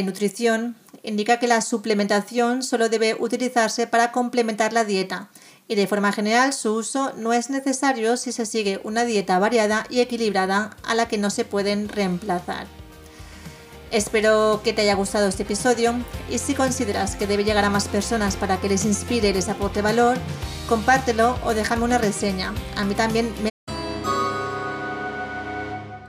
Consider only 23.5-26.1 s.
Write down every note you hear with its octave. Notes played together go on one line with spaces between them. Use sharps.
D2 G#2 C#3 E4
B3 F#4 G4 C#5 F#5 C#6 D#6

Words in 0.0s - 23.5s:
y Nutrición indica que la suplementación solo debe utilizarse para complementar la dieta y de forma general su uso no es necesario si se sigue una dieta variada y equilibrada a la que no se pueden reemplazar. Espero que te haya gustado este episodio y si consideras que debe llegar a más personas para que les inspire y les aporte valor, compártelo o déjame una reseña. A mí también me